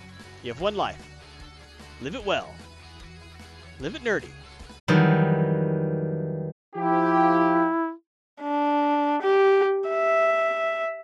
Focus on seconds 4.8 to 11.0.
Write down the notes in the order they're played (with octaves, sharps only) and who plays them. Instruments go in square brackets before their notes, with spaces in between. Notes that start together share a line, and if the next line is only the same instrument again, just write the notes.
[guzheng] F2 D#3 E3 F#3 G3
[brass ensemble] F3 G4 [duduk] E4
[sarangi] D4
G4
E5